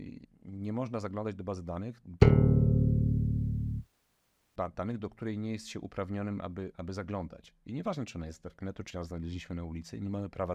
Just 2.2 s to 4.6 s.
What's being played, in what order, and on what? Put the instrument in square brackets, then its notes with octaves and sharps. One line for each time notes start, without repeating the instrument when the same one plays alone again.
[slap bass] D1 C3